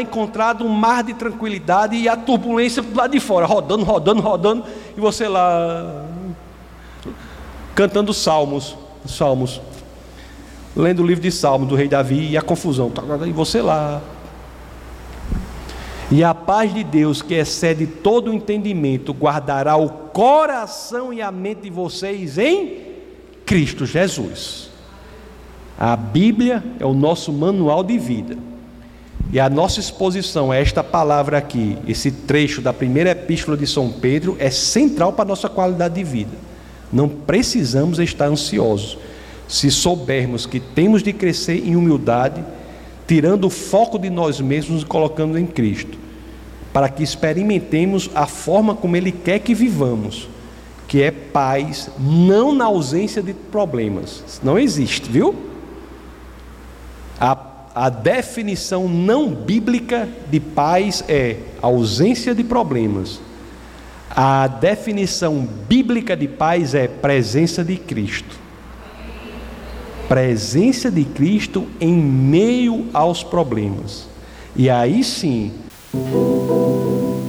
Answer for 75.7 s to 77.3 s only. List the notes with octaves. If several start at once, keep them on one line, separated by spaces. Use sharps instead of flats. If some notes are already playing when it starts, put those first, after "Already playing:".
C3
G3 B3 E4 B4
C3
G3 B3 E4 B4
C3
G3 B3 E4 B4
C3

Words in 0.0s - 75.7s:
encontrado um mar de tranquilidade e a turbulência do lado de fora, rodando, rodando, rodando, e você lá cantando salmos, salmos, lendo o livro de Salmos do rei Davi e a confusão, e você lá. E a paz de Deus, que excede todo o entendimento, guardará o coração e a mente de vocês em Cristo Jesus. A Bíblia é o nosso manual de vida. E a nossa exposição a esta palavra aqui, esse trecho da primeira epístola de São Pedro, é central para a nossa qualidade de vida. Não precisamos estar ansiosos se soubermos que temos de crescer em humildade, tirando o foco de nós mesmos e colocando em Cristo, para que experimentemos a forma como Ele quer que vivamos que é paz, não na ausência de problemas. Não existe, viu? A, a definição não bíblica de paz é ausência de problemas. A definição bíblica de paz é presença de Cristo. Presença de Cristo em meio aos problemas. E aí sim,